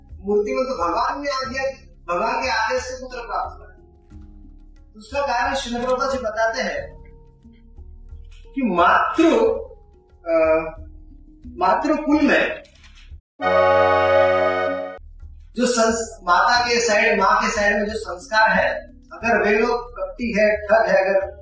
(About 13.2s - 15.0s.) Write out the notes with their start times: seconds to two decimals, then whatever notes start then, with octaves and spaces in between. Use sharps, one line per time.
13.42 F#2 C#4 C#5 D#5 F#5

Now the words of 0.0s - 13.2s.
मूर्ति में तो भगवान ने आ दिया भगवान के आदेश से पुत्र प्राप्त हुआ। उसका कारण श्रीनगरोता जी बताते हैं कि मातृ मातृ कुल में